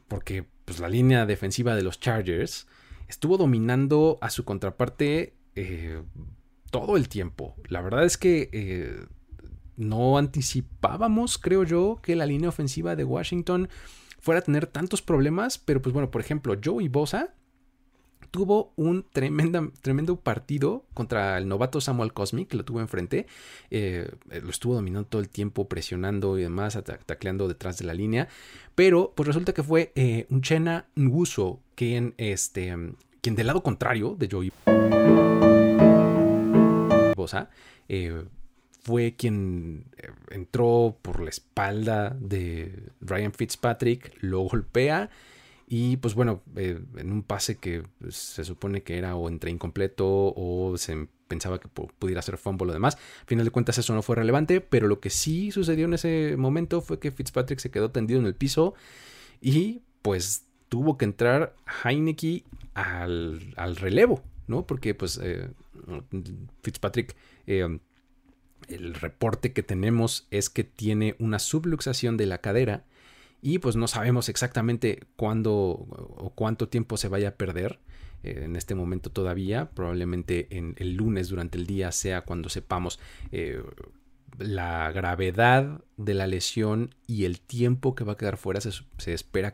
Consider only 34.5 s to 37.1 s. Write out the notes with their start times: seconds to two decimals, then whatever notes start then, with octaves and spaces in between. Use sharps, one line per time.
34.67 A2 C#5
34.92 D5
35.05 E3 A3
35.17 D5
35.42 A2 D5
35.79 E3 A3 D#5
36.16 A2
36.53 E3 A3
36.90 A2 D5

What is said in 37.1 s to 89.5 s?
Bosa, eh, fue quien entró por la espalda de Ryan Fitzpatrick, lo golpea y pues bueno, eh, en un pase que pues, se supone que era o entre incompleto o se pensaba que pudiera ser fumble o demás. Al final de cuentas eso no fue relevante, pero lo que sí sucedió en ese momento fue que Fitzpatrick se quedó tendido en el piso y pues tuvo que entrar Heineke al, al relevo, ¿no? Porque pues eh, Fitzpatrick... Eh, el reporte que tenemos es que tiene una subluxación de la cadera y pues no sabemos exactamente cuándo o cuánto tiempo se vaya a perder eh, en este momento todavía. Probablemente en el lunes durante el día sea cuando sepamos eh, la gravedad de la lesión y el tiempo que va a quedar fuera. Se, espera